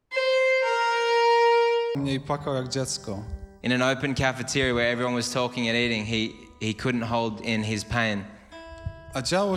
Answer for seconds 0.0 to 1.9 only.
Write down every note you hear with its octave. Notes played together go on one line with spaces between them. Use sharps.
C5
A#4